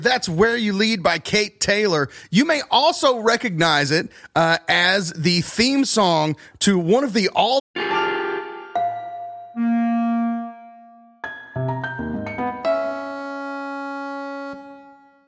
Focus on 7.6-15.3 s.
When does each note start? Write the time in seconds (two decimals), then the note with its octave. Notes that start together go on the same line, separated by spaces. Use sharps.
7.76 F4 G4 G#4 C#7
7.91 A5 D6 F6
8.76 F5
9.56 A#3
11.24 G#6
11.56 C3
11.68 A#5
11.84 G6
11.99 D#2
12.14 G#2
12.27 C#7
12.38 B3
12.65 C#4 E5